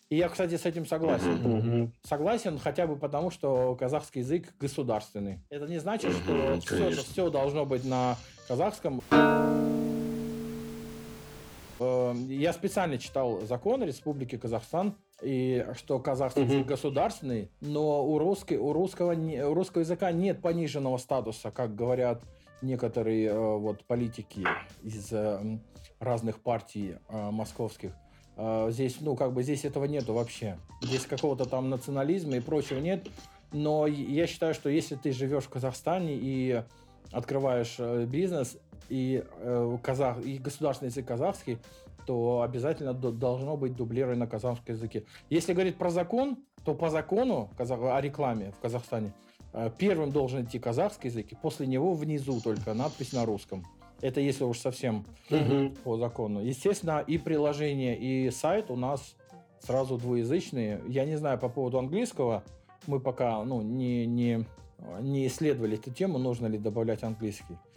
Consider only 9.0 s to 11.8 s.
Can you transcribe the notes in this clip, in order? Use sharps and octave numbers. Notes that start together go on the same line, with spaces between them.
D3 A#3 D#4